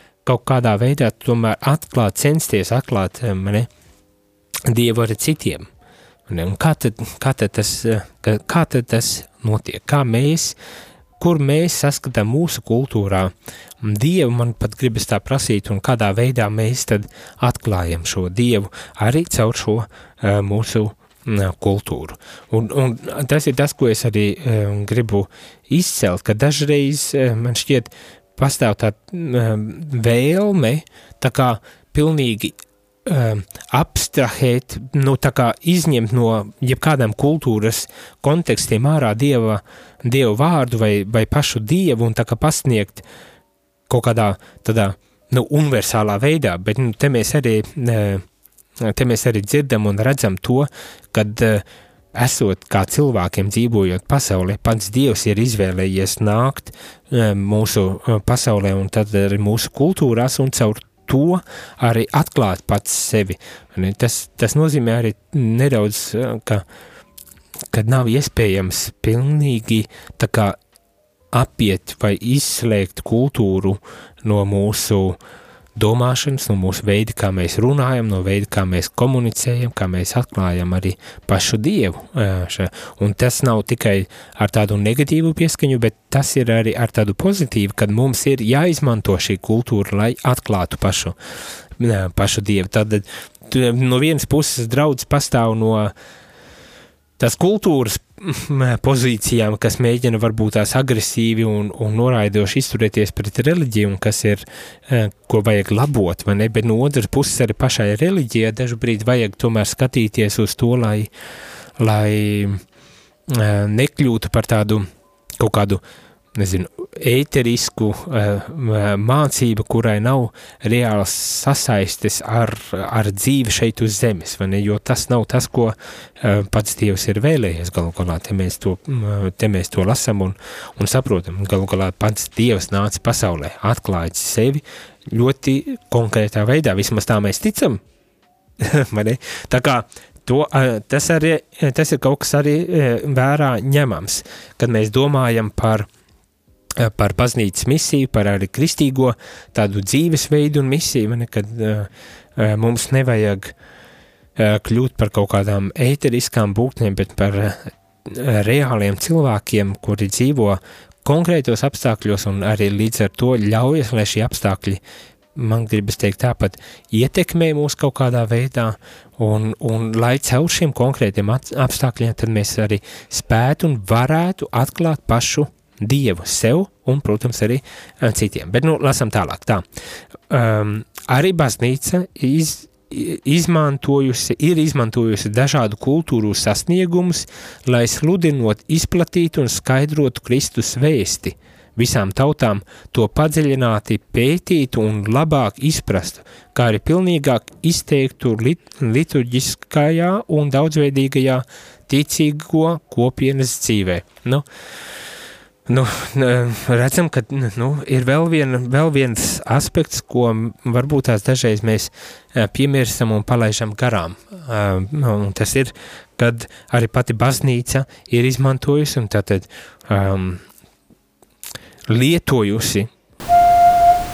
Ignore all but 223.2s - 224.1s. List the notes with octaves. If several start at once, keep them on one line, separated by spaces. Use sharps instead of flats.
F5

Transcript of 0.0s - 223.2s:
kaut kādā veidā tomēr atklāt, censties atklāt mani, Dievu arī citiem. Un kā tad, kā, tad tas, kā tad tas notiek? Kā mēs, kur mēs saskatām mūsu kultūrā Dievu, man pat gribas tā prasīt, un kādā veidā mēs tad atklājam šo Dievu arī caur šo uh, mūsu uh, kultūru. Un, un tas ir tas, ko es arī um, gribu izcelt, ka dažreiz um, man šķiet pastāv tā um, vēlme tā kā pilnīgi um, abstrahēt, nu tā kā izņemt no jebkādām kultūras kontekstiem ārā dieva, dievu vārdu vai, vai pašu dievu un tā kā pasniegt kaut kādā tādā, nu, universālā veidā, bet nu, te mēs arī uh, Te mēs arī dzirdam un redzam to, kad uh, esot kā cilvēkiem dzīvojot pasaulē, pats Dievs ir izvēlējies nākt uh, mūsu uh, pasaulē un tad arī mūsu kultūrās un caur to arī atklāt pats sevi. Tas, tas nozīmē arī nedaudz, ka, ka nav iespējams pilnīgi tā kā apiet vai izslēgt kultūru no mūsu domāšanas, no mūsu veida, kā mēs runājam, no veida, kā mēs komunicējam, kā mēs atklājam arī pašu Dievu. Un tas nav tikai ar tādu negatīvu pieskaņu, bet tas ir arī ar tādu pozitīvu, kad mums ir jāizmanto šī kultūra, lai atklātu pašu, pašu Dievu. Tad no vienas puses draudz pastāv no tās kultūras pozīcijām, kas mēģina varbūt tās agresīvi un, un noraidoši izturēties pret reliģiju, un kas ir, eh, ko vajag labot, vai ne, bet no otras puses arī pašai reliģijai dažu brīdi vajag tomēr skatīties uz to, lai, lai eh, nekļūtu par tādu kaut kādu uh, nezinu, ēterisku uh, mācību, kurai nav reāls sasaistes ar, ar dzīvi šeit uz zemes, vai ne, jo tas nav tas, ko uh, pats Dievs ir vēlējies galu galā, te mēs to, te mēs to lasam un, un saprotam, galu galā pats Dievs nāca pasaulē, atklājis sevi ļoti konkrētā veidā, vismaz tā mēs ticam, vai ne, tā kā to, tas, arī, tas ir kaut kas arī vērā ņemams, kad mēs domājam par Eh, par baznīcas misiju, par arī kristīgo tādu dzīvesveidu un misiju, ne, kad uh, mums nevajag kļūt par kaut kādām ēteriskām būtnēm, bet par reāliem cilvēkiem, kuri dzīvo konkrētos apstākļos un arī līdz ar to ļaujas, lai šie apstākļi, man gribas teikt tāpat, ietekmē mūs kaut kādā veidā un, un lai caur šiem konkrētiem apstākļiem tad mēs arī spētu un varētu atklāt pašu Dievu sev un, protams, arī uh, citiem. Bet, nu, lasam tālāk. Tā. Um, arī baznīca iz, izmantojusi, ir izmantojusi dažādu kultūru sasniegumus, lai sludinot, izplatītu un skaidrotu Kristus vēsti visām tautām, to padziļināti pētītu un labāk izprastu, kā arī pilnīgāk izteiktu lit liturģiskajā un daudzveidīgajā ticīgo kopienas dzīvē. Nu, uh, Nu, redzam, ka nu, ir vēl, vien, vēl viens aspekts, ko varbūt tās dažreiz mēs piemirstam un palaižam garām. Un tas ir, kad arī pati baznīca ir izmantojusi un tātad um, lietojusi